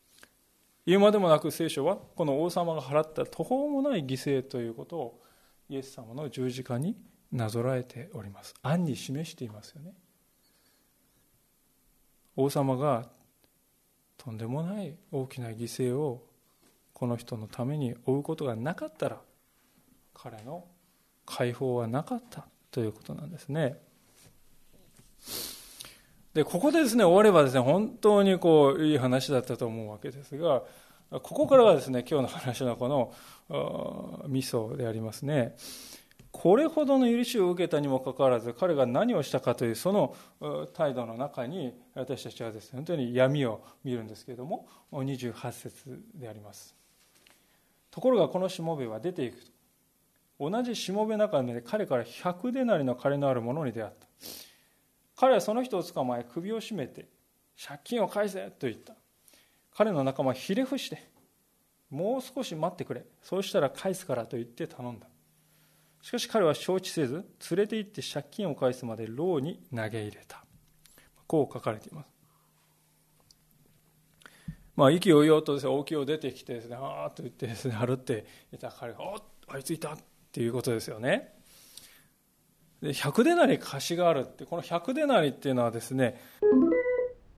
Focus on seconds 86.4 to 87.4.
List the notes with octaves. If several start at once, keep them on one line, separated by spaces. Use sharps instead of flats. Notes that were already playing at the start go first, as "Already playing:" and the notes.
G#4
C4
E4
B4